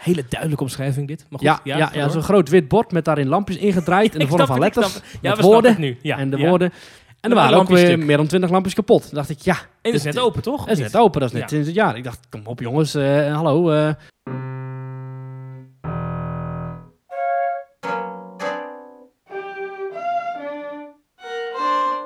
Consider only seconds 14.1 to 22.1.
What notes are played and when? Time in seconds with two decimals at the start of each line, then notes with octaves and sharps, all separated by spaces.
14.27 C3
15.84 E1
17.11 C#5 F5
17.83 F3 F#3 A#3 B3 C#4
18.39 B3 C4 D4 F#4 G#4 D5
19.28 G4
19.93 F5
20.39 D4
21.19 A#4 F#5
21.53 D4 C5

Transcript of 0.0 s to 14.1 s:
Hele duidelijke omschrijving dit. Maar goed, Ja, ja, ja, zo'n groot wit bord met daarin lampjes ingedraaid in de vorm van het, letters. Ja, met woorden het nu. Ja, en de ja. woorden. En er waren ook weer stuk. meer dan 20 lampjes kapot. Dan dacht ik, ja, En het is net open, toch? het is net open. Dat is net sinds het jaar. Ik dacht, kom op jongens, eh, hallo. eh,